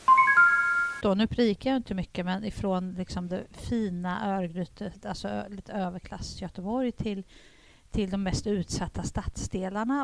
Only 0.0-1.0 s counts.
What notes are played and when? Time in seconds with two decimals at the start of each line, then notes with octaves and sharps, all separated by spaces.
0.08 C6
0.18 C#7
0.27 G#6
0.37 F6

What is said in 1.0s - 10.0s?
Då. Nu predikar jag inte mycket, men ifrån liksom det fina Örgryte, alltså lite överklass Göteborg till till de mest utsatta stadsdelarna.